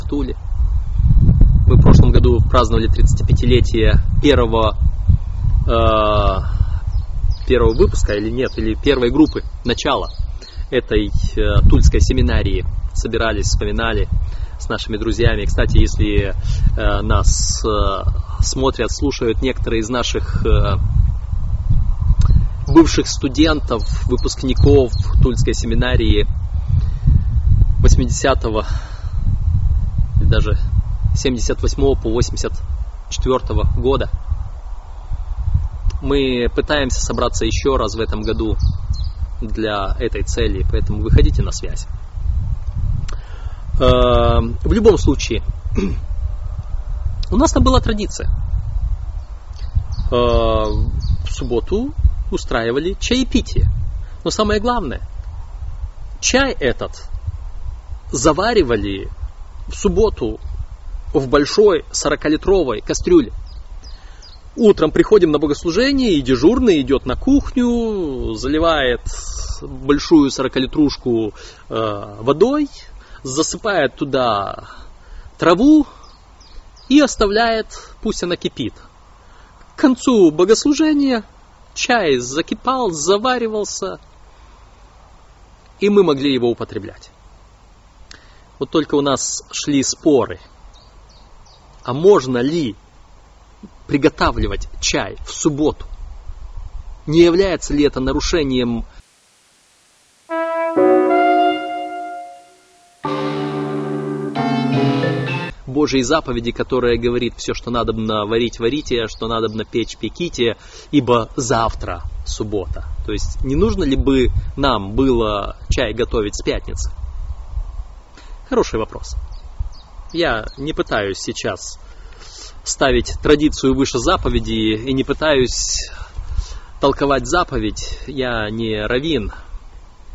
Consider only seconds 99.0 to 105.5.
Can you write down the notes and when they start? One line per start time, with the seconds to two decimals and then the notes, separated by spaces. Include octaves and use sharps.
100.30 E4
100.76 B3 D#4 F#4 C#5
101.09 F5
103.05 D2 D4 G4 C5
104.36 C#3 A#3 C4 A4 F5
104.73 C3 C#4 D#4 G#4 B4
105.03 C3 D#3 F3 A6
105.28 F3 A5